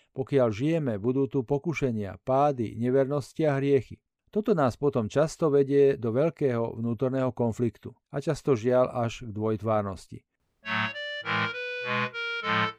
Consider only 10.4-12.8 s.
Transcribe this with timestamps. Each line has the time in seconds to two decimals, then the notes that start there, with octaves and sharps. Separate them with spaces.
10.64 A2 F#3 A3 C#5
10.94 D5
11.23 A2 E3 G#3 A#4
11.53 B4
11.83 B2 G#3
12.13 A#4
12.42 A2 F3 G#3 A4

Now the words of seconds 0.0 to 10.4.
Pokiaľ žijeme, budú tu pokušenia, pády, nevernosti a hriechy. Toto nás potom často vedie do veľkého vnútorného konfliktu a často žiaľ až k dvojtvárnosti.